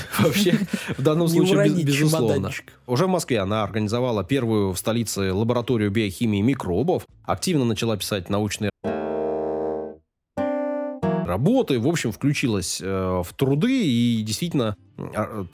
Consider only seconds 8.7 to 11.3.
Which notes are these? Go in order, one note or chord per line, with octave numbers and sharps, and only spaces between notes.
D#2 A3 A#3
C4 D4
E3 F#3 A#3